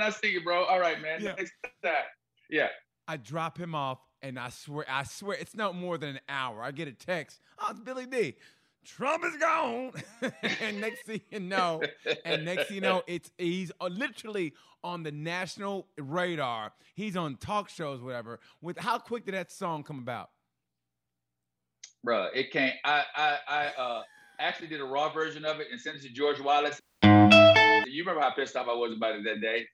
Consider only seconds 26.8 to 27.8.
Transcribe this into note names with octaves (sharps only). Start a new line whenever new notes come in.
G#2
E5
A4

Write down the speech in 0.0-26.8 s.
I see you, bro. All right, man. Yeah. Next time. Yeah. I drop him off, and I swear, I swear, it's not more than an hour. I get a text. Oh, it's Billy D. Trump is gone, and next thing you know, and next thing you know, it's he's uh, literally on the national radar. He's on talk shows, whatever. With how quick did that song come about? Bro. It can't. I I I uh actually did a raw version of it and sent it to George Wallace.